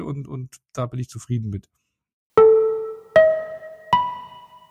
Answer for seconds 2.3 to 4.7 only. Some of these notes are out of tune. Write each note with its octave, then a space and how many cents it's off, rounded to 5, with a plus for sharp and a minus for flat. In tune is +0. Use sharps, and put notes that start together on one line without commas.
A4 +5
D#5 +35
B5 -5